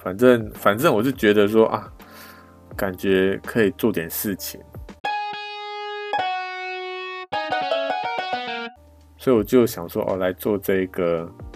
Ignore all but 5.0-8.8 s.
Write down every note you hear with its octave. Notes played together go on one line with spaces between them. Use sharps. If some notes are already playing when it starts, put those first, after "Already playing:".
G#4 G#5
G#4
G#5
F#4 F#5
D#4 G#5
D#4 F#5
C#4
E5
G#4 F#5
A#4 F#5
F#4 F#5
B3 F#5
A#3